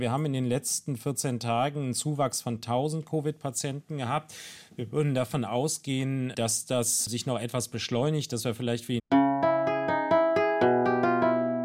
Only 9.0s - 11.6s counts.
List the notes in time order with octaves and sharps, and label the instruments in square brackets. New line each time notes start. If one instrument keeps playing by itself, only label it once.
[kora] C#3
E4
G#4
D#4
E4
G#4
B2
G4
F4
E4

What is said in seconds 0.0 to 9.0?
Wir haben in den letzten 14 Tagen einen Zuwachs von 1000 Covid-Patienten gehabt. Wir würden davon ausgehen, dass das sich noch etwas beschleunigt, dass wir vielleicht für die